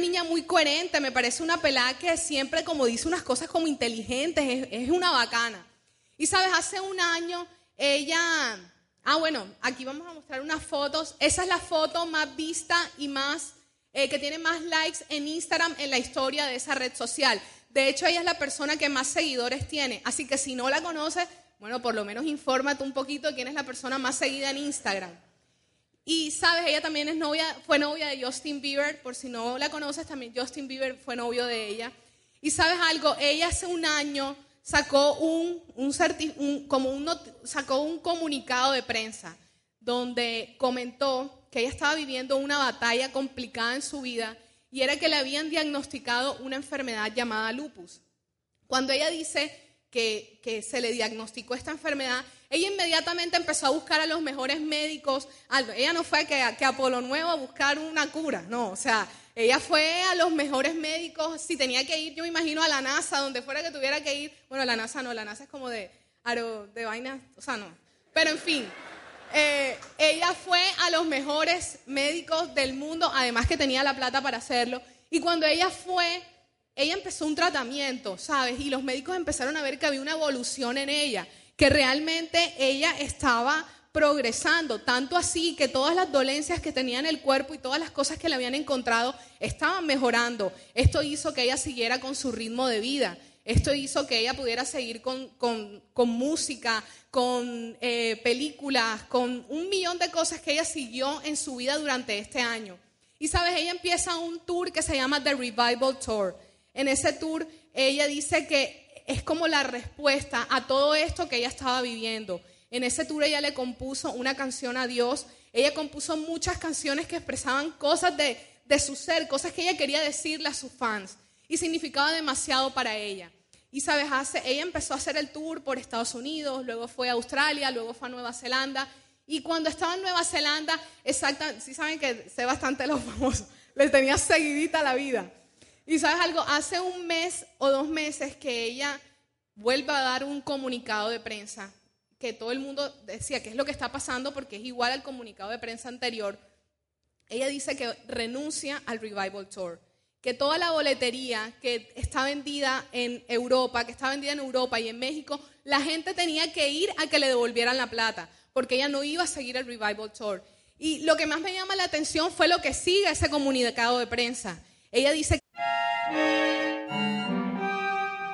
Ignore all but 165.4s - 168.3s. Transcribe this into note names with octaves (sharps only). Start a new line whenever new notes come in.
F5 G#5 A#5
D#4 A4 C#5 D#5 E5 G5
D3 G#3 F#5 B5 F6
F#3 G3 A#3 B3 G4
G4 G5 D#6